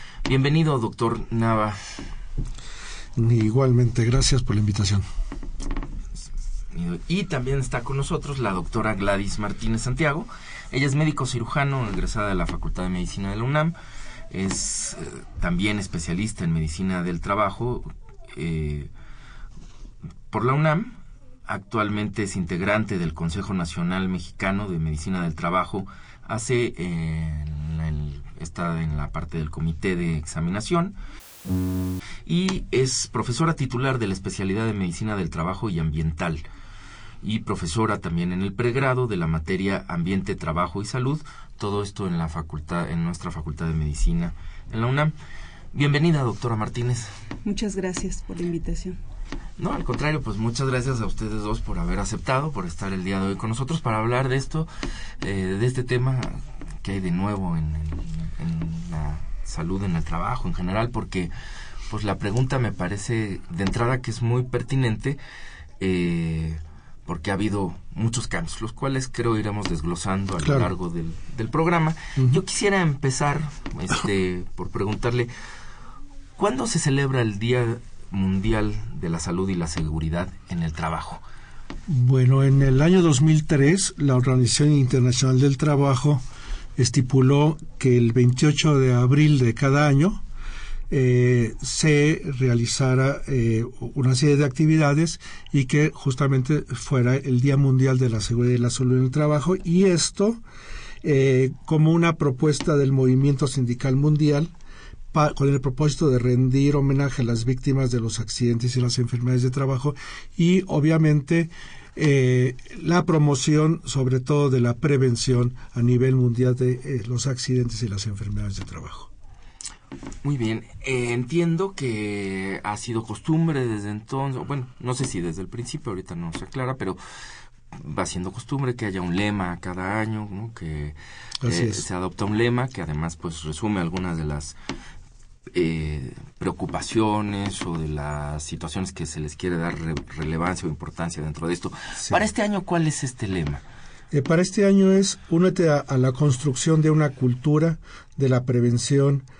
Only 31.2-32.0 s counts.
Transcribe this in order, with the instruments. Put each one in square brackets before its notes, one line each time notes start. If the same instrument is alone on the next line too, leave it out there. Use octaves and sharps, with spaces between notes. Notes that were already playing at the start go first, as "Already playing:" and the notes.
[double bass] F#2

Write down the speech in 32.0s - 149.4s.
y es profesora titular de la especialidad de medicina del trabajo y ambiental y profesora también en el pregrado de la materia ambiente, trabajo y salud, todo esto en la facultad en nuestra facultad de medicina en la UNAM. Bienvenida, doctora Martínez. Muchas gracias por la invitación. No, al contrario, pues muchas gracias a ustedes dos por haber aceptado, por estar el día de hoy con nosotros para hablar de esto, eh, de este tema que hay de nuevo en, la salud, en el trabajo en general, porque pues la pregunta me parece de entrada que es muy pertinente, eh, porque ha habido muchos cambios, los cuales creo iremos desglosando a lo largo del, del programa. Yo quisiera empezar este, por preguntarle, ¿cuándo se celebra el Día Mundial de la Salud y la Seguridad en el Trabajo? Bueno, en el año 2003, la Organización Internacional del Trabajo estipuló que el 28 de abril de cada año eh, se realizara eh, una serie de actividades y que justamente fuera el Día Mundial de la Seguridad y la Salud en el Trabajo. Y esto eh, como una propuesta del movimiento sindical mundial con el propósito de rendir homenaje a las víctimas de los accidentes y las enfermedades de trabajo y obviamente eh, la promoción sobre todo de la prevención a nivel mundial de eh, los accidentes y las enfermedades de trabajo. Muy bien, eh, entiendo que ha sido costumbre desde entonces, bueno, no sé si desde el principio, ahorita no se aclara, pero va siendo costumbre que haya un lema cada año, que se adopta un lema que además pues resume algunas de las eh, preocupaciones o de las situaciones que se les quiere dar relevancia o importancia dentro de esto. Para este año, ¿cuál es este lema? Eh, para este año es únete a, la construcción de una cultura de la prevención